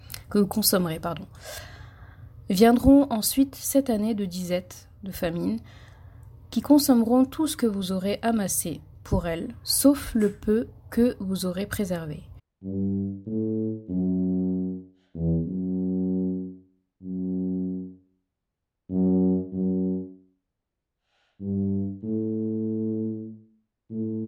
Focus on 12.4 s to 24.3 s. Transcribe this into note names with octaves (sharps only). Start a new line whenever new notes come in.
G2
A2
F#2
E2
F#2
F#2
F#2
F#2
G2
A2
A2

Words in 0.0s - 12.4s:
que vous consommerez, pardon. Viendront ensuite sept années de disette, de famine, qui consommeront tout ce que vous aurez amassé pour elles, sauf le peu que vous aurez préservé.